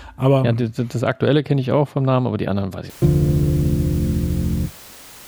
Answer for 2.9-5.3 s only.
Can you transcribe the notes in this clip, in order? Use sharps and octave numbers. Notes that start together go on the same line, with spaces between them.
F1 D2 D3 F3